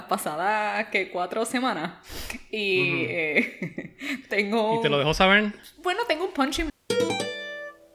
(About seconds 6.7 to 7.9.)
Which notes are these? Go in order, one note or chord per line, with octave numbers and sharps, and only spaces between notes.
A#4
E4
G5
D5